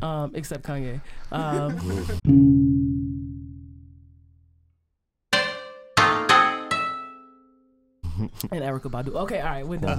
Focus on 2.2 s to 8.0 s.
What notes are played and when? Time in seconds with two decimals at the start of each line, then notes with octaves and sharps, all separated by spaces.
2.25 E1 C#3 C#4
5.33 C5 D5
5.97 A3 A#3 C4 D#4 F4
6.29 C4 G#4 A4 D#5 F#5
6.71 E5